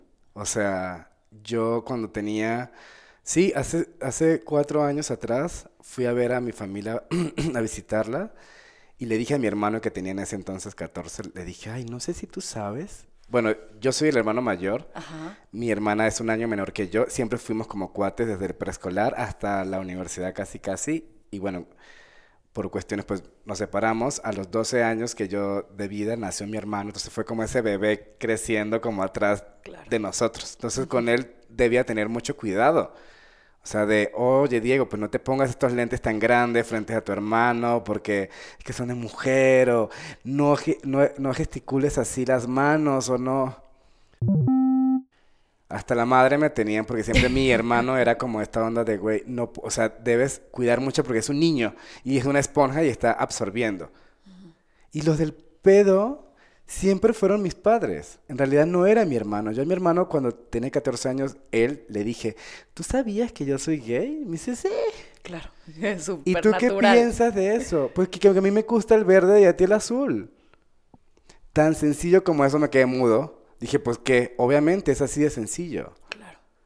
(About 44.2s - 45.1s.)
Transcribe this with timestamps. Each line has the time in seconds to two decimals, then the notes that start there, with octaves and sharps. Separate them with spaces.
44.22 A#2
44.28 G3
44.35 D#3
44.41 B2
44.47 C4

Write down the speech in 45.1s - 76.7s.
Hasta la madre me tenían porque siempre mi hermano era como esta onda de, güey, no, o sea, debes cuidar mucho porque es un niño y es una esponja y está absorbiendo. Y los del pedo siempre fueron mis padres. En realidad no era mi hermano. Yo a mi hermano cuando tenía 14 años, él le dije, ¿tú sabías que yo soy gay? Me dice, sí. Claro. ¿Y tú qué piensas de eso? Pues que, que a mí me gusta el verde y a ti el azul. Tan sencillo como eso me quedé mudo. Dije, pues que obviamente es así de sencillo. Claro.